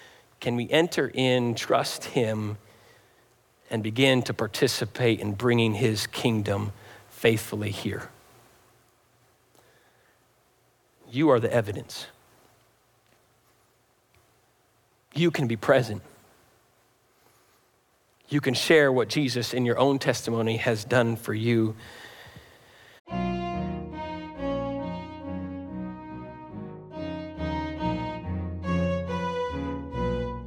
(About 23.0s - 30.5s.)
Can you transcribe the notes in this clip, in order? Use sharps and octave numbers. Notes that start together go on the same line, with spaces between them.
B1 B2 F#3 F4
D#2 D#3 F#3
F2 F3 D#4
A#1 A#2 F3 C#4
F2 F3 D#4
F2 D#3 F#3 C#4
B1 B2 F#3 D#4
C#2 B2 F#3
G#1 G#2 D#3 F#3
F2 C#3 F3 D#4
D#2 C#3 F3 D#4
B1 A#2 F3 D#4
F2 D#3 F#3
F2 C#3 F3 C#5
F#2 F3 B4
D#2 C#3 F3
B1 A#2 F3 B4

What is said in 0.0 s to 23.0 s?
Can we enter in, trust Him, and begin to participate in bringing His kingdom faithfully here? You are the evidence. You can be present. You can share what Jesus in your own testimony has done for you